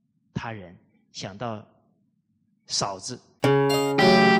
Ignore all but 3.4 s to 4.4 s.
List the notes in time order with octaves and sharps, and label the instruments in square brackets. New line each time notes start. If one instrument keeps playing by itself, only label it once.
[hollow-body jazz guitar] C#3
[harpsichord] D#5 F5
[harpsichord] A1 E3 F#3 [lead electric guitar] G4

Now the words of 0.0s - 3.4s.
他人，想到嫂子，